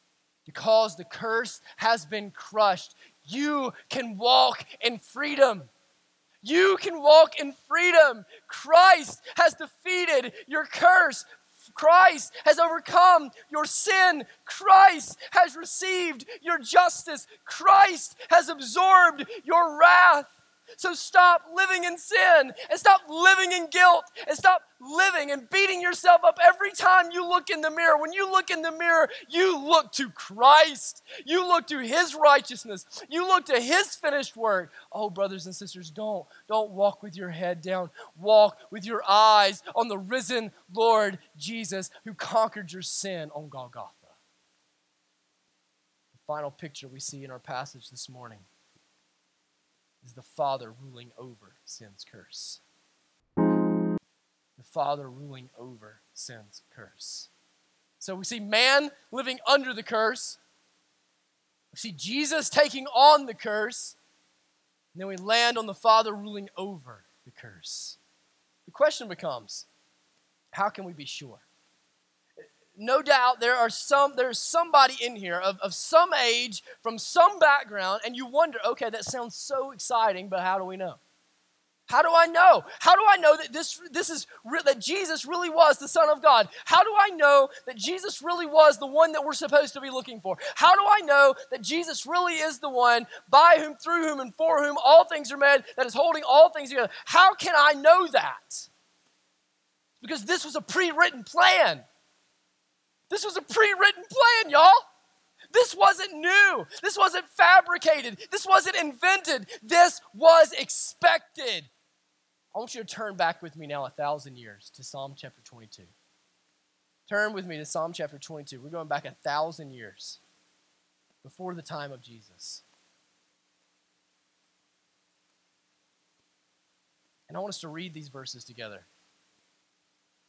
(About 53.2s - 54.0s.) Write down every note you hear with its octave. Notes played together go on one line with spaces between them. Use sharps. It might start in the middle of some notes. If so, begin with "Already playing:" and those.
F3 G#3 C4 D#4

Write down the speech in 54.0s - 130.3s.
The Father ruling over sin's curse. So we see man living under the curse. We see Jesus taking on the curse. And then we land on the Father ruling over the curse. The question becomes how can we be sure? No doubt there are some there's somebody in here of, of some age from some background and you wonder okay that sounds so exciting but how do we know? How do i know? How do i know that this this is that jesus really was the son of god? How do i know that jesus really was the one that we're supposed to be looking for? How do i know that jesus really is the one by whom through whom and for whom all things are made that is holding all things together? How can i know that? Because this was a pre-written plan this was a pre written plan, y'all. This wasn't new. This wasn't fabricated. This wasn't invented. This was expected. I want you to turn back with me now a thousand years to Psalm chapter 22. Turn with me to Psalm chapter 22. We're going back a thousand years before the time of Jesus. And I want us to read these verses together.